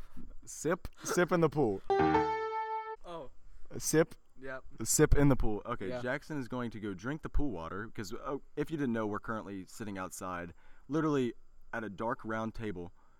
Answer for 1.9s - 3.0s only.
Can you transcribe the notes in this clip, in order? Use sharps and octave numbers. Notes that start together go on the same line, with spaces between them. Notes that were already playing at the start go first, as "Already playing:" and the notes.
Already playing: G4
D#2 D#3
A4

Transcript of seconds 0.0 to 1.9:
Sip, sip in the pool.